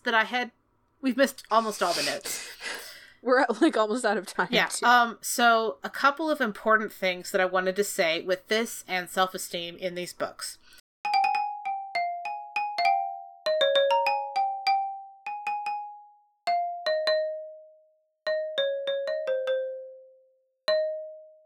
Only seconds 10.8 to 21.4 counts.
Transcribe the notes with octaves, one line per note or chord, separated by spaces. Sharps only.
G#5
G5
G#5
G#5
G5
F5
G#5
G#5
F5
G5
D#5
C#5
C#5
A#5
G#5
G5
G5
G#5
G#5
G#5
F5
D#5
D#5
D#5
C#5
C#5
D#5
C5
C5
D#5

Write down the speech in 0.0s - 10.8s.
that I had. We've missed almost all the notes. We're like almost out of time. Yeah. too. Um. So a couple of important things that I wanted to say with this and self-esteem in these books.